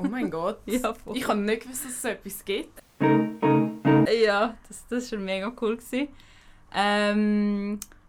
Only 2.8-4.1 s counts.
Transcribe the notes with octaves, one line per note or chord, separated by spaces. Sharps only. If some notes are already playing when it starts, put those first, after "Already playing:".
C#3 A3 D#4 A#4
C#3 A3 D#4 A#4
C#3 A3 D#4 A#4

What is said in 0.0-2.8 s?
Oh mein Gott. Ja, voll. Ich habe nicht gewusst, dass es so etwas gibt.